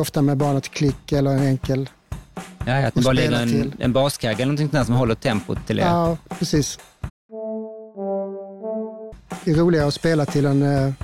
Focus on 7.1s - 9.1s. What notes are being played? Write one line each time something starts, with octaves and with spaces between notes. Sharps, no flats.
A3
G3
A3